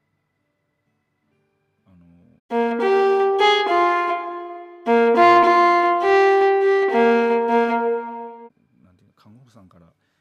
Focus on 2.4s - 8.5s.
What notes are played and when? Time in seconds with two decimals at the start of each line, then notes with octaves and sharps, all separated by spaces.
2.51 A#3
2.81 G4
3.40 G#4
3.69 F4
4.87 A#3
5.16 F4
5.44 F4
6.03 G4
6.62 G4
6.91 A#3
7.49 A#3